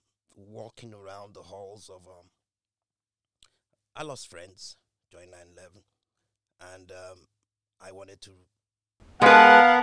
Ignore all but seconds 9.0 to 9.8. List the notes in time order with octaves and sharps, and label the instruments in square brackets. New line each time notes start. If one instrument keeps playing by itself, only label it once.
[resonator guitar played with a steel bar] G#3 B4 [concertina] B3 [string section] A#4 F#5 A5 [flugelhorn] F5